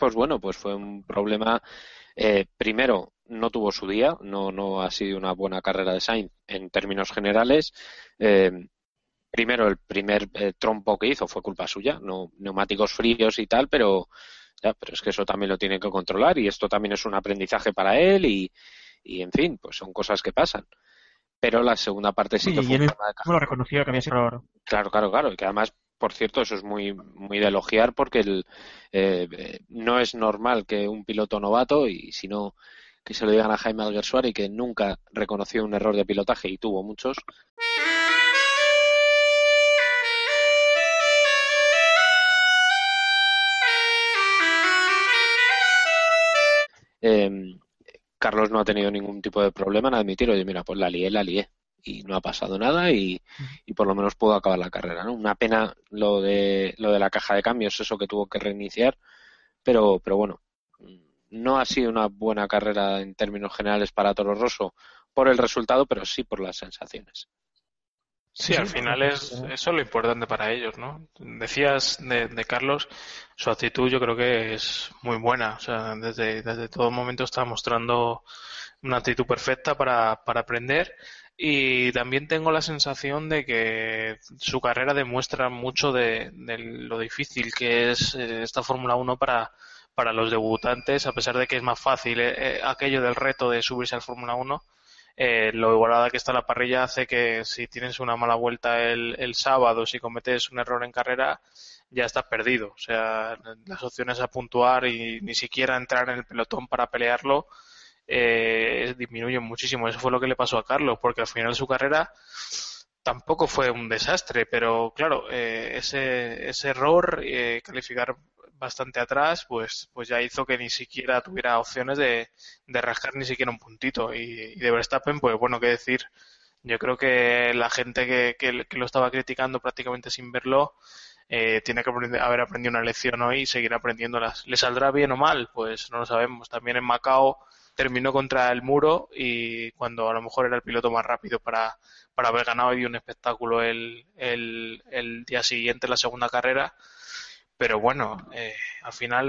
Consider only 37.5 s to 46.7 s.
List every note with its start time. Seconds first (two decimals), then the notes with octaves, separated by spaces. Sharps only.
37.60 A#4
37.78 D4
37.85 E4
38.09 B4
38.33 C#5
38.57 D5
39.79 B4
40.03 A#4
40.27 D5
40.76 E5
41.00 D5
41.25 C#5
41.48 D5
41.73 E5
41.97 F#5
42.70 G5
43.62 B4
43.67 A#4
44.15 G4
44.40 E4
44.64 F#4
44.88 G4
45.07 B4
45.13 A#4
45.37 B4
45.50 G5
45.62 F#5
45.86 E5
46.10 E5
46.34 D5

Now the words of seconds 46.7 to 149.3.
eh, Carlos no ha tenido ningún tipo de problema en admitir, oye, mira, pues la lié, la lié. Y no ha pasado nada y, por lo menos pudo acabar la carrera, ¿no? Una pena lo de, lo de la caja de cambios, eso que tuvo que reiniciar, pero, pero bueno, no ha sido una buena carrera en términos generales para Toro Rosso por el resultado, pero sí por las sensaciones. Sí, al final es eso es lo importante para ellos, ¿no? Decías de, de Carlos, su actitud yo creo que es muy buena. O sea, desde, desde todo momento está mostrando una actitud perfecta para, para aprender. Y también tengo la sensación de que su carrera demuestra mucho de, de lo difícil que es eh, esta Fórmula 1 para, para los debutantes, a pesar de que es más fácil eh, eh, aquello del reto de subirse al Fórmula 1 eh, lo igualada que está la parrilla hace que si tienes una mala vuelta el, el sábado, si cometes un error en carrera, ya estás perdido. O sea, las opciones a puntuar y ni siquiera entrar en el pelotón para pelearlo eh, disminuyen muchísimo. Eso fue lo que le pasó a Carlos, porque al final su carrera tampoco fue un desastre, pero claro, eh, ese, error, eh, calificar bastante atrás, pues, pues ya hizo que ni siquiera tuviera opciones de, de rascar ni siquiera un puntito. Y, de Verstappen, pues bueno, qué decir. Yo creo que la gente que lo estaba criticando prácticamente sin verlo, eh, tiene que aprender- haber aprendido una lección hoy y seguir aprendiéndolas. ¿Le saldrá bien o mal? Pues no lo sabemos. También en Macao terminó contra el muro y cuando a lo mejor era el piloto más rápido para, para haber ganado y un espectáculo el, el, el día siguiente, la segunda carrera. Pero bueno, eh, al final